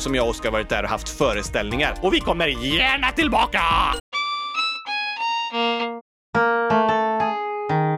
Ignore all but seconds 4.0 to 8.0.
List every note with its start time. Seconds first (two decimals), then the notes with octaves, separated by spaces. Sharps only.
4.13 D6
4.56 E6
4.87 G#5
5.18 A#5
5.52 A#3
6.35 A#3
6.70 A3
6.88 A4
7.20 G#4
7.69 D#3